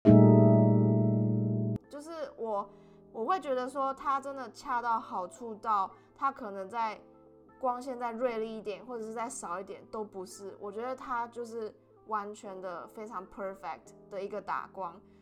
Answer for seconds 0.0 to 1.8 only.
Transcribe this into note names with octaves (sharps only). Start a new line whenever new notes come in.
A#2 G3 A3 D#4 G#4 E5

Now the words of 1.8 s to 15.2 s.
就是我，我会觉得说它真的恰到好处到，它可能在光线再锐利一点，或者是再少一点都不是。我觉得它就是完全的非常 perfect 的一个打光，